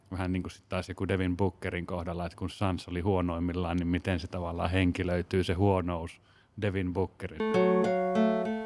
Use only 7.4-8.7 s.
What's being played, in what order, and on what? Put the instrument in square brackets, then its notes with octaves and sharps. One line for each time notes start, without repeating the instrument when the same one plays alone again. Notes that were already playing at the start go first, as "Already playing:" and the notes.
Already playing: [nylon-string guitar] A3
F#3
F#3 F5
A3
A3